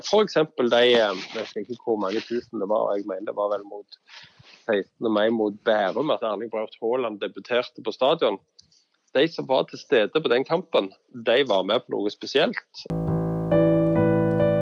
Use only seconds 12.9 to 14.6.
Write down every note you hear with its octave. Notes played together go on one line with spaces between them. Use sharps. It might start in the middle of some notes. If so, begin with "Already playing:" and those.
Already playing: A1
A1
E3 D5
A2 B4
D5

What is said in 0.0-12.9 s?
F.eks. de jeg vet ikke hvor mange tusen det var, jeg mener det var vel mot 16. mai mot Bærum at Erling Braut Haaland debuterte på stadion. De som var til stede på den kampen, de var med på noe spesielt.